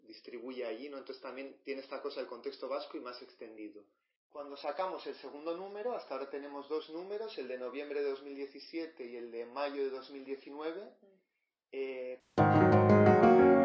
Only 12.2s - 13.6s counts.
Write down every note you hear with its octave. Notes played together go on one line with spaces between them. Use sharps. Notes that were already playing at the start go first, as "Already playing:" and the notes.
G#2 D#3
D#3 D#4
F#3
G#2
G#3
F#3 F#4
A#3 F#4
C#4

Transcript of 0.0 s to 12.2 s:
distribuye allí, ¿no? Entonces también tiene esta cosa del contexto vasco y más extendido. Cuando sacamos el segundo número, hasta ahora tenemos dos números, el de noviembre de 2017 y el de mayo de 2019. Mm. Eh,